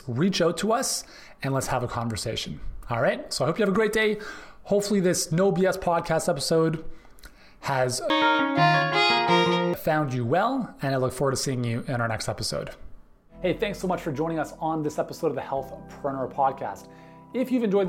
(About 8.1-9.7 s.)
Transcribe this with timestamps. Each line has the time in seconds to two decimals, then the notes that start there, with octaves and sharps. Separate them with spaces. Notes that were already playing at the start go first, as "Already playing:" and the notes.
Already playing: D#4 C#5
8.22 A#4
8.39 C#4
8.57 D#3 F4
8.74 C#5
8.92 F4 G#4
9.10 A#3
9.28 F3 A#4
9.46 F3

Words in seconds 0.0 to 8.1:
reach out to us and let's have a conversation. All right. So I hope you have a great day. Hopefully, this No BS podcast episode has